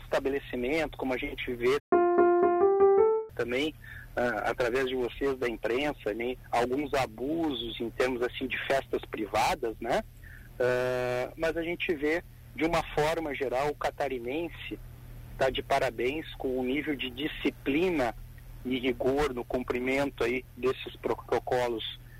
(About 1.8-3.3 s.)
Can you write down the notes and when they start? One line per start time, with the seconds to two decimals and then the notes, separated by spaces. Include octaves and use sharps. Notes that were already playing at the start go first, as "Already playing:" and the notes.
1.92 F4
2.18 F4
2.43 F4
2.61 G4
2.80 G4
2.98 A4